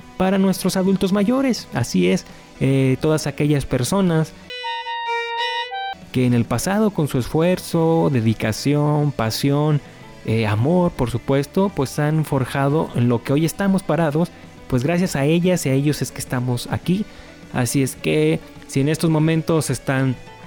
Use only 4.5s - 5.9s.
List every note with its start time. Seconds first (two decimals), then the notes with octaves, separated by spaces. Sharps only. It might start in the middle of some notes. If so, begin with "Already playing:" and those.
Already playing: B4
4.64 A#5
4.85 A#5
5.06 A#4
5.39 B4
5.71 G5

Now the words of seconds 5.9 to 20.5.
que en el pasado con su esfuerzo, dedicación, pasión, eh, amor, por supuesto, pues han forjado lo que hoy estamos parados. Pues gracias a ellas y a ellos es que estamos aquí. Así es que si en estos momentos están